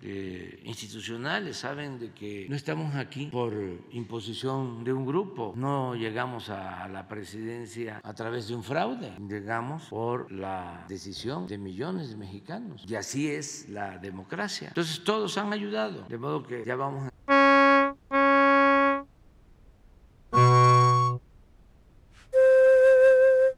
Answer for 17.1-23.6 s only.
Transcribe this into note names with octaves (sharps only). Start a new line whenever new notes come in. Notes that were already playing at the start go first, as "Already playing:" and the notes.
C#4
C#4
B2 C#6
C5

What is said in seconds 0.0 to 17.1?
eh, institucionales, saben de que no estamos aquí por imposición de un grupo, no llegamos a la presidencia a través de un fraude, llegamos por la decisión de millones de mexicanos. Y así es la democracia. Entonces todos han ayudado, de modo que ya vamos a